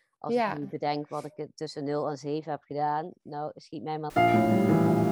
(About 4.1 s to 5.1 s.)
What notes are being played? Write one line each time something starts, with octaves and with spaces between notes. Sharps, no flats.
A#1 F5
A2
G3
E3
A#1